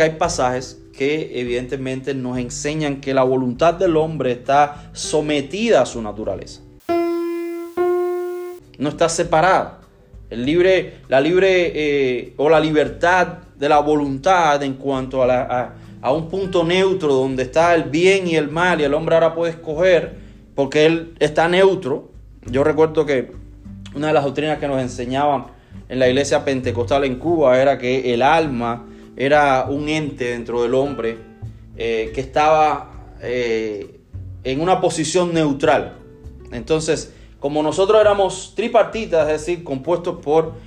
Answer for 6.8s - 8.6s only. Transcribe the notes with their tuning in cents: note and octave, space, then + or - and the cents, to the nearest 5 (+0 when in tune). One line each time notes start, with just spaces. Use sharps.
F4 -45
F4 +30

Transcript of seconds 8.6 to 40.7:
no está separada. El libre, la libre eh, o la libertad de la voluntad en cuanto a, a, un punto neutro donde está el bien y el mal y el hombre ahora puede escoger porque él está neutro. Yo recuerdo que una de las doctrinas que nos enseñaban en la iglesia pentecostal en Cuba era que el alma era un ente dentro del hombre eh, que estaba eh, en una posición neutral. Entonces, como nosotros éramos tripartitas, es decir, compuestos por